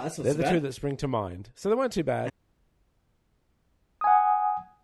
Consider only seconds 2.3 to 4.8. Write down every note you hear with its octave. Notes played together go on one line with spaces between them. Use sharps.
F#5 G#5 D#6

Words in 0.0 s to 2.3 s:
That's They're the bad. two that spring to mind, so they weren't too bad.